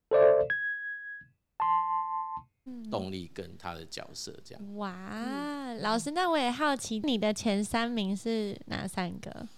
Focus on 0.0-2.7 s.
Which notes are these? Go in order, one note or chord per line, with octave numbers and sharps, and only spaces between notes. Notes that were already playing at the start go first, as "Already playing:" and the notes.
A4 C5 D5 E5
G#6
A5 C6